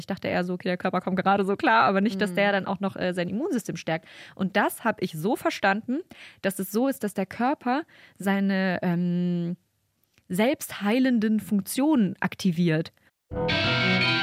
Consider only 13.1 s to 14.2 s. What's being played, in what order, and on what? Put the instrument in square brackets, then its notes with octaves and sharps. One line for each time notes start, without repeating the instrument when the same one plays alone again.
[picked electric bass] E1 E2 [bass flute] B4
[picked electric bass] G2 [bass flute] E3 [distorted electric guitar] D#4 E5 [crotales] G6 G#6
[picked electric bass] B2 A#3 B3 [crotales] F6
[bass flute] F#3 [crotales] C#7
[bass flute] E4 [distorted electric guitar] D#5 G5 [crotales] G7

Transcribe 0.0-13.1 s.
Ich dachte eher so, okay, der Körper kommt gerade so klar, aber nicht, dass der dann auch noch äh, sein Immunsystem stärkt. Und das habe ich so verstanden, dass es so ist, dass der Körper seine ähm, selbstheilenden Funktionen aktiviert.